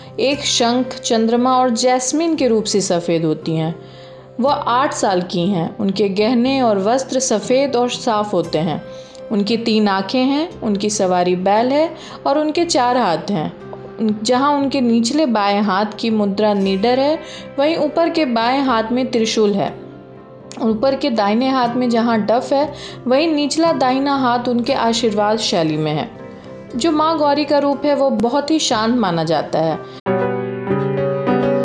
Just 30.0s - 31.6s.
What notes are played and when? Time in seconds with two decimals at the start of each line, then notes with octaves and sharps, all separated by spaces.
30.06 B2 G3 C#5
30.21 B4
30.67 C#3 G3
30.97 C#4
31.27 C#3 G3 B3
31.43 C#4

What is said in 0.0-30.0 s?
एक शंख, चंद्रमा और जैस्मिन के रूप से सफ़ेद होती हैं। वह आठ साल की हैं। उनके गहने और वस्त्र सफ़ेद और साफ़ होते हैं। उनकी तीन आँखें हैं, उनकी सवारी बैल है और उनके चार हाथ हैं। जहाँ उनके निचले बाएँ हाथ की मुद्रा नीडर है, वहीं ऊपर के बाएँ हाथ में त्रिशूल है। ऊपर के दाहिने हाथ में जहाँ डफ है, वहीं निचला दाहिना हाथ उनके आशीर्वाद शैली में है। जो माँ गौरी का रूप है, वो बहुत ही शांत माना जाता है।